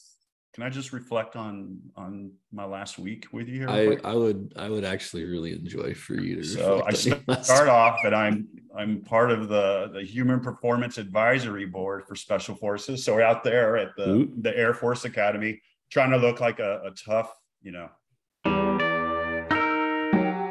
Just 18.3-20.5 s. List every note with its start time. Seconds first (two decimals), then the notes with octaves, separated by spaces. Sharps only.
18.45 E2 G3
18.80 D5
19.51 D#4 A#4 E6 G6
20.13 F#3 G4